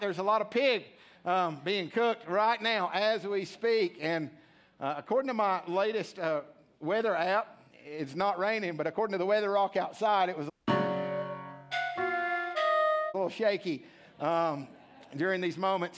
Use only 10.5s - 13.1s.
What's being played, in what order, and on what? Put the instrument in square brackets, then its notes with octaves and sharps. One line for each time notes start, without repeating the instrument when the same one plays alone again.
[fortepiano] C#3 F#3 [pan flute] D5
[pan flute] F5 [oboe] F#5
[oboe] F4 [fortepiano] F#4
[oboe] D#5 [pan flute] E5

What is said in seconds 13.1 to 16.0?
little shaky um, during these moments.